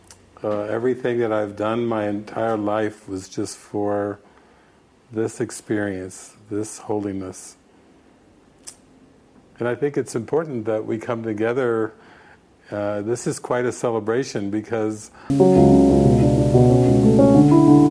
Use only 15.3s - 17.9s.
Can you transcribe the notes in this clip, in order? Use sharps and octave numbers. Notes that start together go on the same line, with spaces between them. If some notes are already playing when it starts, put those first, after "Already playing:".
Already playing: C#3
F#3
C#2
C#3
C#2
B2
D4
D4
B2
C#4
C#2
A3
C#4
D3
E4
D3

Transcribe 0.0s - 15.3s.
Uh, everything that I've done my entire life was just for this experience, this holiness. And I think it's important that we come together. Uh, this is quite a celebration because